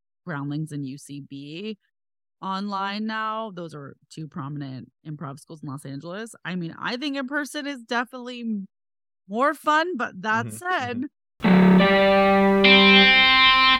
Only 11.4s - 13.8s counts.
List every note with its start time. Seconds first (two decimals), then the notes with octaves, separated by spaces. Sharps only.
11.44 F#3 A3
11.80 G3 D5
12.65 C4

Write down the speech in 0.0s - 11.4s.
Groundlings and UCB online now. Those are two prominent improv schools in Los Angeles. I mean, I think in person is definitely more fun, but that Mhm, said, mhm.